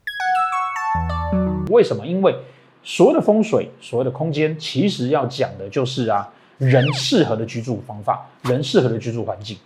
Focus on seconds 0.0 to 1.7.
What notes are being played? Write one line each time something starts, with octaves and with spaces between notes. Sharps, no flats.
G#6
F#5
E6
C#6
A5
E2
D5
F#3
D#3